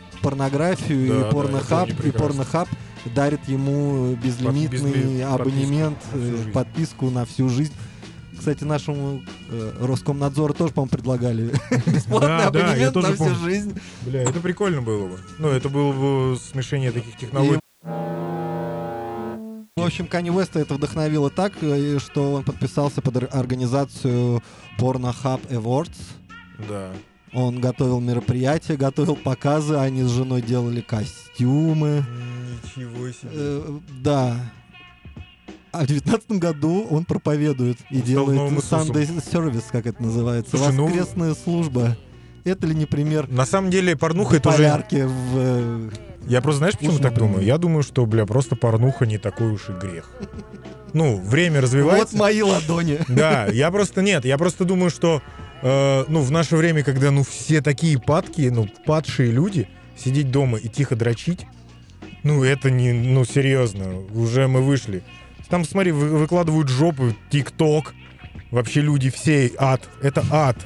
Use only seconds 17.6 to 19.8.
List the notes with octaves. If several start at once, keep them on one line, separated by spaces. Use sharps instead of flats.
F2 A#2 E3
A3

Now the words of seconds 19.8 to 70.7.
в общем, Kanye West это вдохновило так, э, что он подписался под ор- организацию Pornhub Awards. Да. Он готовил мероприятия, готовил показы, они с женой делали костюмы. Ничего себе. Э, да. А в девятнадцатом году он проповедует и Он делает. Sunday service, как это называется, Слушай, ну- воскресная служба. Это ли не пример На самом деле, порнуха это уже... в... э, Я просто, знаешь, почему так думаю? Я думаю, что, бля, просто порнуха не такой уж и грех. Ну, время Вот развивается. мои ладони. Да, я просто нет, я просто думаю, что э, ну в наше время, когда ну все такие падкие, ну падшие люди, сидеть дома и тихо дрочить, ну это не, ну серьезно, уже мы вышли. Там смотри, вы- выкладывают жопу, ТикТок, вообще люди все ад, это ад.